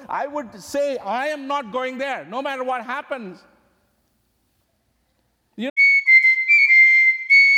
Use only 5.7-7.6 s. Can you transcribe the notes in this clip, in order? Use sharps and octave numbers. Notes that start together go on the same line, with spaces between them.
C#7
C7
C7
D7
C#7
C7
C#7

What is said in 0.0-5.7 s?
I would say, I am not going there, no matter what happens. You